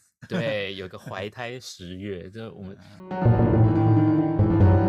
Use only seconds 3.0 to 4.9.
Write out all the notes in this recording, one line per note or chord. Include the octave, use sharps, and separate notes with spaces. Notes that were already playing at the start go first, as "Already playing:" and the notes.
Already playing: F#3
F#3
A#2 F3
E3
A#2
D3
A2 D#3
E3
D#3
D3
D#3
D3
D#3
G#2 E3
F3
G2 F#3
G3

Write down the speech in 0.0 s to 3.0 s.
对，有个怀胎十月，就是我们